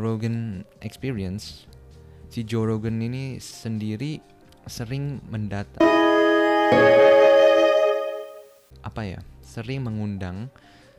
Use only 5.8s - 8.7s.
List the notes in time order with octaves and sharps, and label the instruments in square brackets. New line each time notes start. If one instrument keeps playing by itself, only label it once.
[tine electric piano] E4 [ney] G#4 [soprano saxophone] D#5
[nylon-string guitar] C#5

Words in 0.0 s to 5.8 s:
Rogan Experience, si Joe Rogan ini sendiri sering mendat